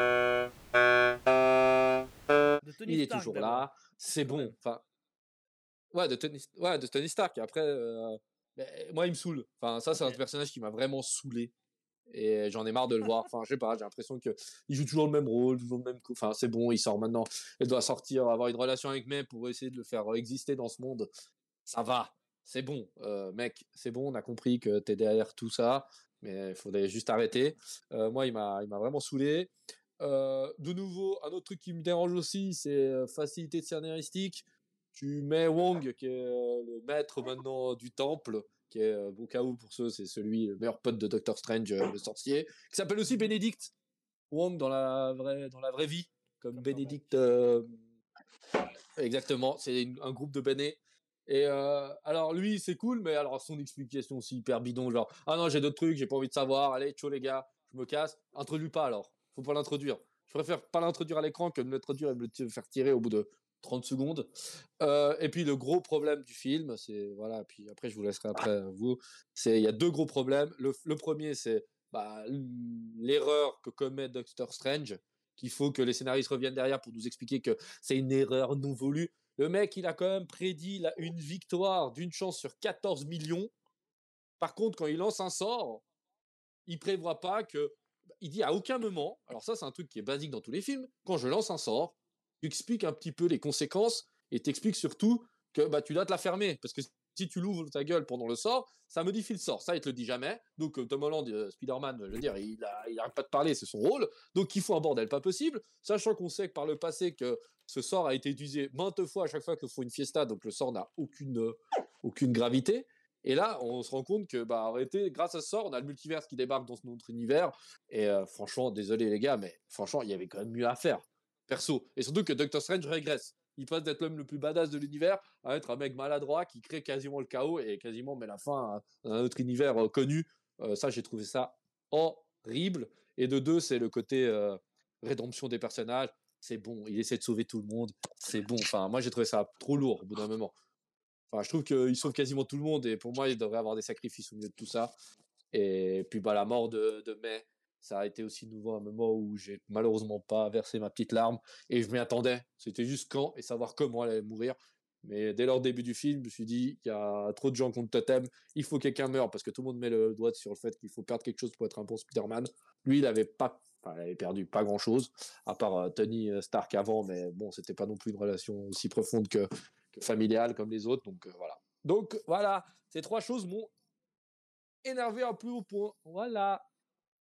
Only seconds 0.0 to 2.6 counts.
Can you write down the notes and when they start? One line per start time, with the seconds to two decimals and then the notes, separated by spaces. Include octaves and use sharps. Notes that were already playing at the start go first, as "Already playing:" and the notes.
Already playing: B2
0.74 B2
1.26 C3
2.29 D3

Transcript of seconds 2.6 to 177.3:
De Tony Il est Stark, toujours là. C'est bon. Enfin, ouais, de Tony, ouais, de Tony Stark. Et après, euh, mais moi, il me saoule. Enfin, ça, c'est un personnage qui m'a vraiment saoulé. Et j'en ai marre de le voir. Enfin, je sais pas, j'ai l'impression que il joue toujours le même rôle, toujours le même coup. Enfin, c'est bon, il sort maintenant. Il doit sortir, avoir une relation avec May pour essayer de le faire exister dans ce monde. Ça va. C'est bon, Euh, mec, c'est bon, on a compris que t'es derrière tout ça, mais il faudrait juste arrêter. Euh, moi, il m'a, vraiment saoulé. Euh, de nouveau, un autre truc qui me dérange aussi, c'est euh, facilité de scénaristique. Tu mets Wong, qui est euh, le maître maintenant du temple, qui est, euh, au cas où pour ceux, c'est celui, le meilleur pote de Doctor Strange, euh, le sorcier, qui s'appelle aussi Benedict Wong dans la vraie, dans la vraie vie, comme, Comme Benedict. euh, exactement, c'est un groupe de Béné. Et euh, alors lui, c'est cool, mais alors son explication aussi hyper bidon, genre ah non j'ai d'autres trucs, j'ai pas envie de savoir, allez ciao les gars, je me casse. Introduis pas alors, faut pas l'introduire. Je préfère pas l'introduire à l'écran que de l'introduire et me le faire tirer au bout de 30 secondes. Euh, et puis le gros problème du film, c'est voilà, puis après je vous laisserai après vous, c'est il y a deux gros problèmes. Le, premier c'est bah, l'erreur que commet Doctor Strange, qu'il faut que les scénaristes reviennent derrière pour nous expliquer que c'est une erreur non voulue. Le mec, il a quand même prédit une victoire d'une chance sur 14 millions. Par contre, quand il lance un sort, il prévoit pas que. Il dit à aucun moment. Alors, ça, c'est un truc qui est basique dans tous les films. Quand je lance un sort, tu expliques un petit peu les conséquences et t'expliques surtout que bah, tu dois te la fermer. Parce que si tu l'ouvres ta gueule pendant le sort, ça modifie le sort. Ça, il te le dit jamais. Donc, euh, Tom Holland, euh, Spider-Man, je veux dire, il a- il arrête pas de parler, c'est son rôle. Donc, il faut un bordel pas possible. Sachant qu'on sait que par le passé, que ce sort a été utilisé maintes fois à chaque fois qu'il faut une fiesta, donc le sort n'a aucune, euh, aucune gravité. Et là, on se rend compte que, bah, arrêtez, grâce à ce sort, on a le multivers qui débarque dans notre univers. Et euh, franchement, désolé les gars, mais franchement, il y avait quand même mieux à faire, perso. Et surtout que Doctor Strange régresse. Il passe d'être l'homme le plus badass de l'univers à être un mec maladroit qui crée quasiment le chaos et quasiment met la fin à un autre univers euh, connu. Euh, ça, j'ai trouvé ça horrible. Et de deux, c'est le côté euh, rédemption des personnages. C'est bon, il essaie de sauver tout le monde. C'est bon. Enfin, moi, j'ai trouvé ça trop lourd au bout d'un moment. Enfin, je trouve qu'il sauve quasiment tout le monde et pour moi, il devrait avoir des sacrifices au milieu de tout ça. Et puis, bah, la mort de, de May, ça a été aussi nouveau un moment où j'ai malheureusement pas versé ma petite larme et je m'y attendais. C'était juste quand et savoir comment elle allait mourir. Mais dès le début du film, je me suis dit, il y a trop de gens contre Totem, il faut que quelqu'un meure parce que tout le monde met le doigt sur le fait qu'il faut perdre quelque chose pour être un bon Spider-Man. Lui, il avait pas, il avait perdu pas grand chose, à part euh, Tony Stark avant, mais bon, c'était pas non plus une relation aussi profonde que, familiale comme les autres. Donc euh, voilà. Donc voilà, ces trois choses m'ont énervé à plus haut point. Voilà.